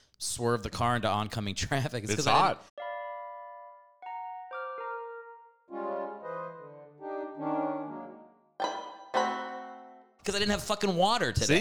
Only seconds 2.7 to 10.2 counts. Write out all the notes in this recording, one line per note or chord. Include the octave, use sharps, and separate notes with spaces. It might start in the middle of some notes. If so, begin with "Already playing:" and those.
D5 F5 B5
F#5 A#5
C5 D6 F6
A#4 A#5
G3 G#3 C#4 F4
E3 B4 C5 D#5
D3
D4 D#4 G4
D#3 C#4 D4
F#3 G#3 A#3
G5 A5 B5
A3 C4 F#4 C5 B5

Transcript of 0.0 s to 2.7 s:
swerve the car into oncoming traffic. It's 'cause I hot.